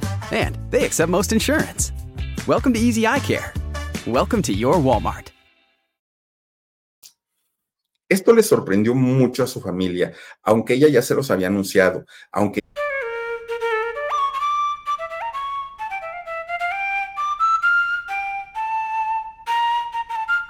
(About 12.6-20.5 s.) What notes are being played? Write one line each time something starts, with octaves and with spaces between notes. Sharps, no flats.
D5
C#5
A#4
A#4
A#4
A4
A#4
D5
D6
C#6
C#6
D6
D6
E5
E5
A#5
C#6
A5
G5
E5
F5
E5
F5
F5
G5
D6
E6
F6
G5
A5
A#5
A#5
A#5
A5
F6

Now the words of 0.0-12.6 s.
And they accept most insurance. Welcome to Easy Eye Care. Welcome to your Walmart. Esto le sorprendió mucho a su familia, aunque ella ya se los había anunciado, aunque